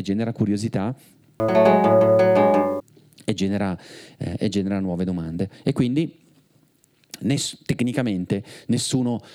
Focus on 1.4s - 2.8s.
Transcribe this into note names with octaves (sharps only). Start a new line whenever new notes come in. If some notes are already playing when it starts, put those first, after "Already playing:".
Already playing: A2
F#3
A3
F#3 G#3
A2
A2
F#3
G2 G#3
G2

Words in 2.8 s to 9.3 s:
e genera, eh, e genera nuove domande. E quindi Ness- tecnicamente nessuno